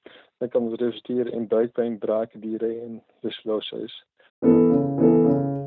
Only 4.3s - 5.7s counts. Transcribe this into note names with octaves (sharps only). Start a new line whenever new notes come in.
E3 B3 A4
C#3
E3 B3 A4
C#3